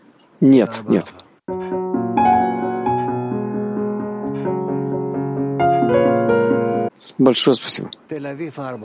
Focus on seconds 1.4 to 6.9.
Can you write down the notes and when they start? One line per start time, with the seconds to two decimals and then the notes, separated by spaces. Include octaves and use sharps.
1.48 F#3
1.72 F#3
1.94 A#2
2.17 A#2 G#5
2.25 F#5
2.33 G#5
2.40 F#3
2.62 F#3
2.86 B2 G#5
3.08 B2
3.31 G#3
3.54 G#3
3.77 G#3
4.00 G#3
4.23 C#3
4.45 F#3
4.68 C#3
4.92 F#3
5.14 C#3
5.37 C#3
5.60 F3 F5
5.82 A#2
5.89 B4
5.94 C#5
6.05 A#2
6.28 G#3 A#4
6.51 A#2
6.74 G#3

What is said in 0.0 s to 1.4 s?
Нет, нет.